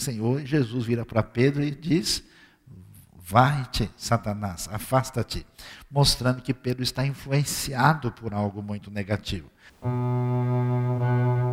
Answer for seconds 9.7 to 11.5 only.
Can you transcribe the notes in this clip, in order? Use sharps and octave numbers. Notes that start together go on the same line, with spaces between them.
B2
B2